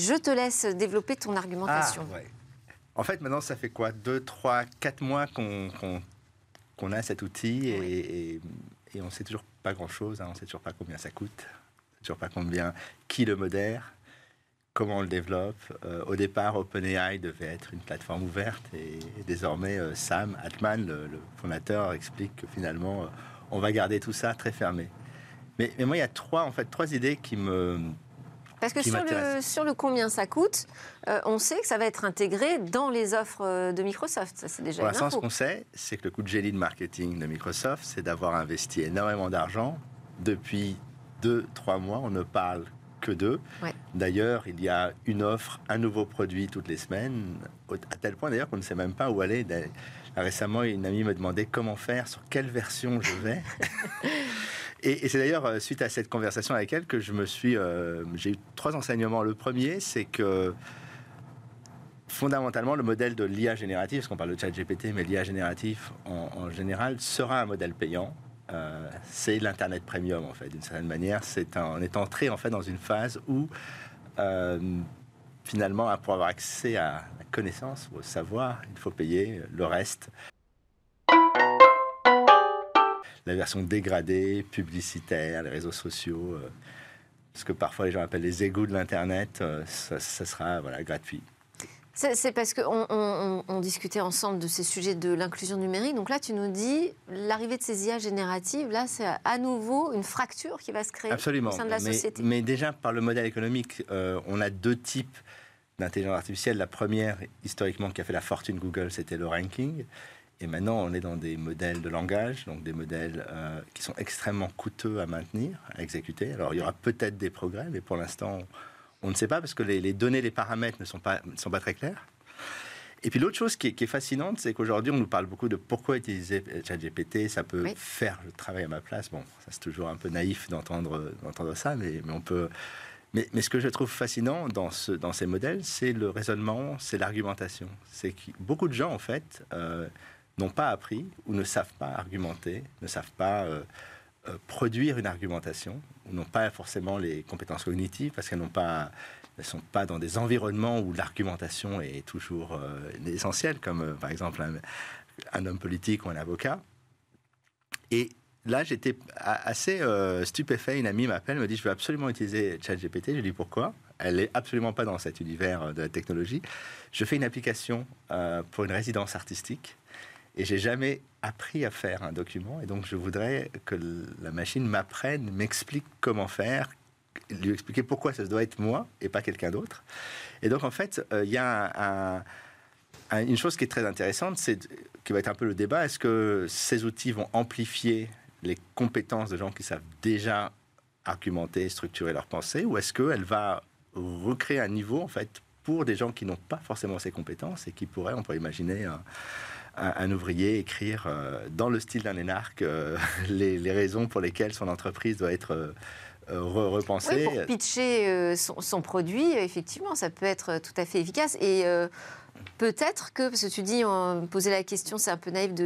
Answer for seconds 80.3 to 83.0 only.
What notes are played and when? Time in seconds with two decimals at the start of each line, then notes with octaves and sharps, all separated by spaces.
81.09 E4 B5
81.35 B2 A#5
81.60 C5 E5
82.05 B3 B5
82.27 G4 G#4 D5
82.75 G4 A4